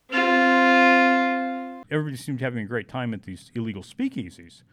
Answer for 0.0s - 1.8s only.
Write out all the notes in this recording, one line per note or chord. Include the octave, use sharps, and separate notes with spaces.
C4 F4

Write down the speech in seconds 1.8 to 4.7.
everybody seemed to be having a great time at these illegal speakeasies.